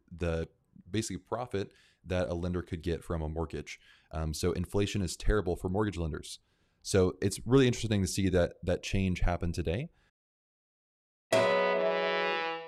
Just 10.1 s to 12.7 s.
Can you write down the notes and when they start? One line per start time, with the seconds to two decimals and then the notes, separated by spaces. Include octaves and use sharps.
11.32 F#3 G#3 B3 E5
11.76 E3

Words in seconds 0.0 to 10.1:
the basically profit that a lender could get from a mortgage. Um, so inflation is terrible for mortgage lenders. So it's really interesting to see that that change happen today.